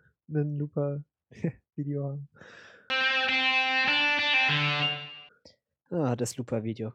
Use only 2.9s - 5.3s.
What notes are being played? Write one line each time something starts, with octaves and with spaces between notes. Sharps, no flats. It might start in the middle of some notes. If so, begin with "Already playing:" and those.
Already playing: C4
C4
D4
D4
C4
D3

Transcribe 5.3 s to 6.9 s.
ah, das Looper-Video.